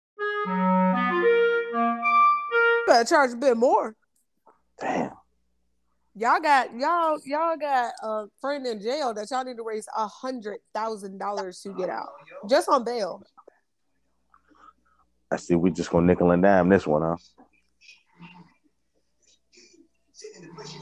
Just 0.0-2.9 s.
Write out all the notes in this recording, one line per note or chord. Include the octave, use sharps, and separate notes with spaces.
G#4
F#3
B3
F4
A#4
A#3
D6
A#4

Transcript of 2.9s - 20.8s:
gotta charge a bit more. Damn. Y'all got y'all y'all got a friend in jail that y'all need to raise a hundred thousand dollars to get out just on bail. I see. We just gonna nickel and dime this one, huh? Sitting